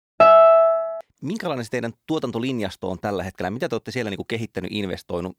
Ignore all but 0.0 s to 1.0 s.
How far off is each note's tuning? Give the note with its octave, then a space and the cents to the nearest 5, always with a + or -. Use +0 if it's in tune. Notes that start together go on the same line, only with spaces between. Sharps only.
E5 +0 G#5 +35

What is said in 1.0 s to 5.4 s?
minkälainen se teidän tuotantolinjasto on tällä hetkellä? Mitä te olette siellä niin kehittänyt, investoinut?